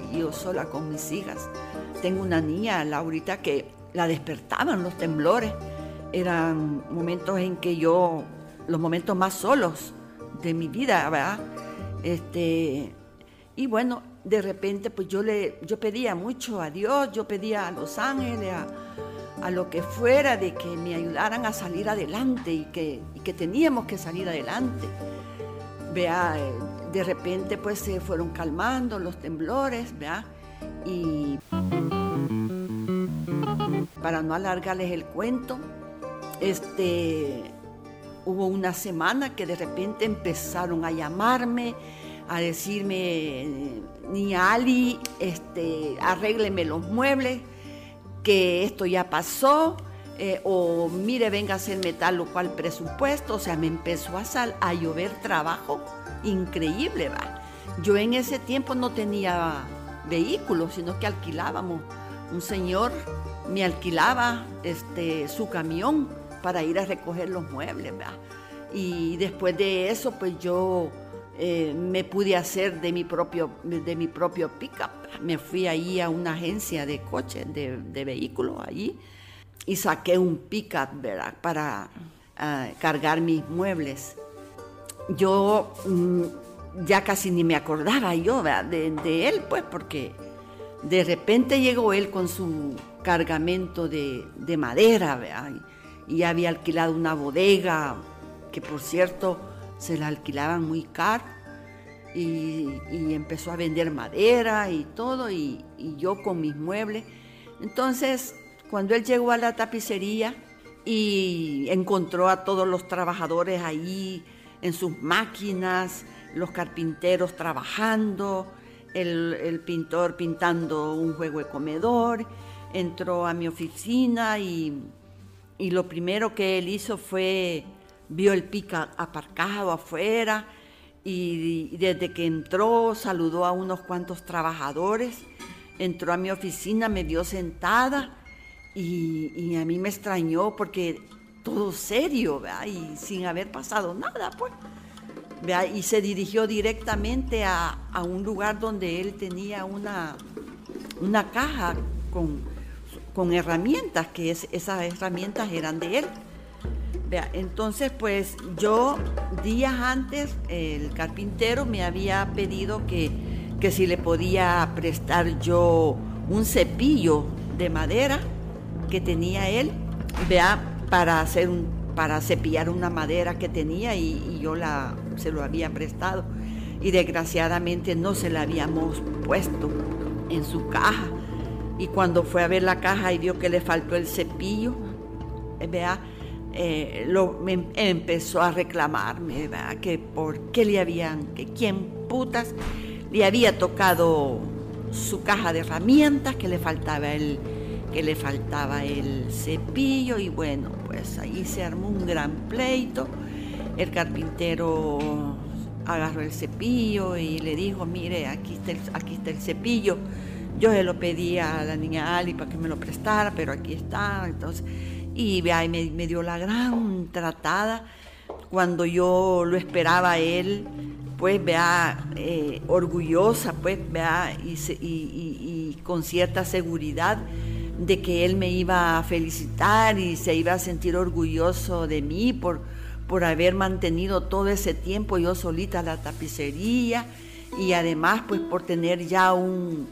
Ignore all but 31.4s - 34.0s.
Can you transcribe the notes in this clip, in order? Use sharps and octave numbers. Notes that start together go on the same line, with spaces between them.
F#2 E4
C#3 E3 F4
F#2 G4
C#3 E3
A2
F#3
A2
F#3
D#2
D3 F3
A4
D#2 G#4
G#4
D3 F3
G4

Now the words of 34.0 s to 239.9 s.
para no alargarles el cuento, este, hubo una semana que de repente empezaron a llamarme, a decirme, niña Ali, este, arrégleme los muebles, que esto ya pasó, eh, o mire, venga a hacerme tal o cual presupuesto, o sea, me empezó a, sal, a llover trabajo increíble, ¿va? Yo en ese tiempo no tenía vehículos, sino que alquilábamos. Un señor me alquilaba este, su camión para ir a recoger los muebles. Y después de eso, pues yo eh, me pude hacer de mi propio, de mi propio pickup. Me fui ahí a una agencia de coches, de, de vehículos allí, y saqué un pickup. Para ah, cargar mis muebles. Yo mm, ya casi ni me acordaba yo. De, él, pues, porque de repente llegó él con su cargamento de, de madera. Y, había alquilado una bodega, que por cierto se la alquilaban muy caro, y, y empezó a vender madera y todo, y, y yo con mis muebles. Entonces, cuando él llegó a la tapicería y encontró a todos los trabajadores ahí en sus máquinas, los carpinteros trabajando, el, pintor pintando un juego de comedor, entró a mi oficina y, lo primero que él hizo fue, vio el pica aparcado afuera y, y desde que entró saludó a unos cuantos trabajadores, entró a mi oficina, me vio sentada y, y a mí me extrañó porque todo serio, ¿verdad? y sin haber pasado nada, pues. ¿Verdad? Y se dirigió directamente a, a un lugar donde él tenía una, una caja con, con herramientas, que es, esas herramientas eran de él. Vea, entonces, pues yo días antes, el carpintero me había pedido que, que si le podía prestar yo un cepillo de madera que tenía él, vea, para hacer un para cepillar una madera que tenía y yo la se lo había prestado y desgraciadamente no se la habíamos puesto en su caja y cuando fue a ver la caja y vio que le faltó el cepillo, eh, vea, eh, lo, empezó a reclamarme, que por qué le habían, que quién putas le había tocado su caja de herramientas, que le faltaba el, que le faltaba el cepillo y bueno, pues ahí se armó un gran pleito. El carpintero agarró el cepillo y le dijo, mire, aquí está el, aquí está el cepillo. Yo se lo pedí a la niña Ali para que me lo prestara, pero aquí está. Entonces, y y me, me dio la gran tratada cuando yo lo esperaba a él, pues vea, eh, orgullosa, pues vea, y- y con cierta seguridad de que él me iba a felicitar y se iba a sentir orgulloso de mí por, por haber mantenido todo ese tiempo yo solita la tapicería y además pues por tener ya un,